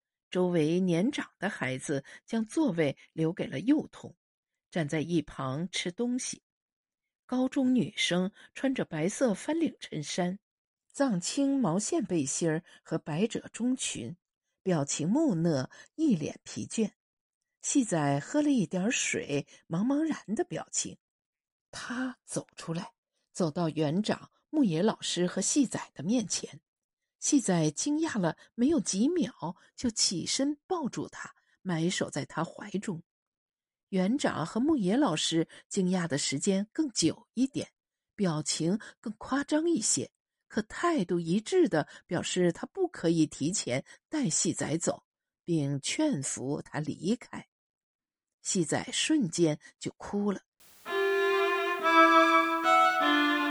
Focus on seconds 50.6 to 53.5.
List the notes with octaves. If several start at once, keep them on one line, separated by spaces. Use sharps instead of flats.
F4 G4
E4 D6
E5 F#5
D4 F4